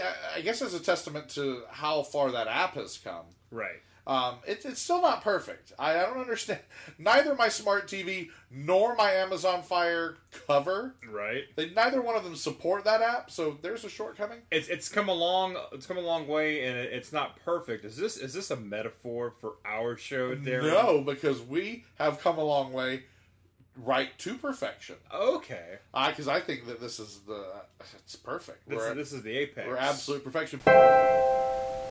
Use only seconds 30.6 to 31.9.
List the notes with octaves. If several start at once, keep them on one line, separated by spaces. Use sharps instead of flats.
C5 E5 G5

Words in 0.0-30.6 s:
I guess as a testament to how far that app has come. Right. Um, it, it's still not perfect. I, I don't understand. Neither my smart TV nor my Amazon Fire cover. Right. They neither one of them support that app, so there's a shortcoming. It's it's come a long it's come a long way and it, it's not perfect. Is this is this a metaphor for our show, Daryn? No, because we have come a long way right to perfection. Okay. Because I think that this is the it's perfect. This, We're- is, this is the apex. We're absolute perfection.